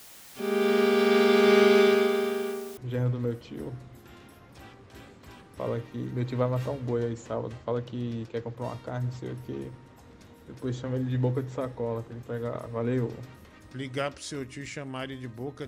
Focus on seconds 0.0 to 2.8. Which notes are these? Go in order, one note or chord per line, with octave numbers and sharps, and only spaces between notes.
G#3 A#3 G4